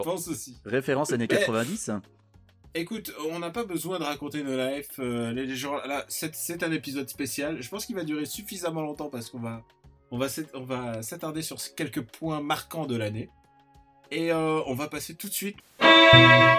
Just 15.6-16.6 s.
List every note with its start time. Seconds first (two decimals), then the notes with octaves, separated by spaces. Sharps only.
15.79 E4 C#5
16.13 B2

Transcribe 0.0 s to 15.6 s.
pense aussi. Référence années 90. Écoute, on n'a pas besoin de raconter nos lives. euh, les gens, là, c'est un épisode spécial. Je pense qu'il va durer suffisamment longtemps parce qu'on va, on va, s'at- on va s'attarder sur quelques points marquants de l'année. Et euh, on va passer tout de suite.